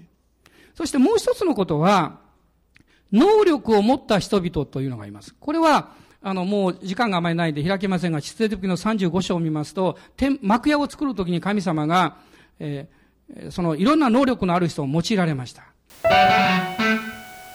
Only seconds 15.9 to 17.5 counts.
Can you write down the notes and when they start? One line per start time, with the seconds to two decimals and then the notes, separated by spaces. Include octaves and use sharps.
16.04 E5
16.10 G3 F#5
16.29 A3
16.38 G3
16.44 F#3
16.79 A3